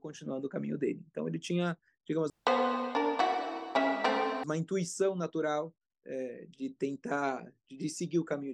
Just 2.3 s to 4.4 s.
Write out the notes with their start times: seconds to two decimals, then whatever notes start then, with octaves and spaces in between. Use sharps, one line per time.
2.47 B3 C5
2.95 D4 A#4
3.19 E4 F#4
3.75 G#3 C#4 E5
4.04 A3 C4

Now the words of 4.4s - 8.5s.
uma intuição natural é, de tentar, de, seguir o caminho